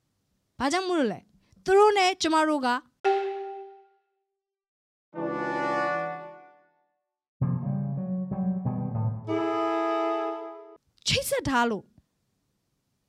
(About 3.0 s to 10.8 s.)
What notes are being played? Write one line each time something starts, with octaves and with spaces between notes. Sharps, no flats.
G4 G5
C#2 E3 D4 F#4
C3 F3 A#3
C#3 G3
F#3
F#3 G3
B2 D#3 G3
A2
E4 G#4 A4